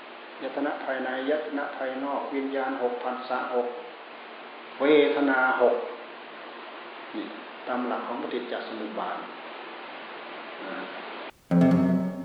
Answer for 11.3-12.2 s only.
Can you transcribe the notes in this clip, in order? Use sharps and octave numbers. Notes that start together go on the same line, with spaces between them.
F2
C3
F#2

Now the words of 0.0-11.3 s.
ยตนะภายในยตนะภายนอก วิญญาณหกพันสะหกเวทนาหกนี่ตามหลักของปฏิจจสมุปบาท